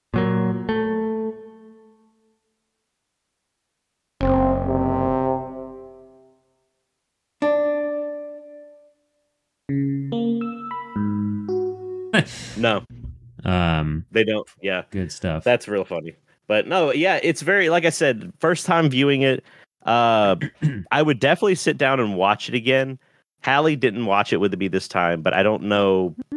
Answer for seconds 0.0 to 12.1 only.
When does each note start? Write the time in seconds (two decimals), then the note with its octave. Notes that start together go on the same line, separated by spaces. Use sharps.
0.14 A#2 F#3 A#3
0.69 A3
4.21 F#1 C4
4.67 C3
7.42 D4
9.69 C#3
10.12 A#3
10.41 E6
10.71 B5
10.96 G#2
11.49 F#4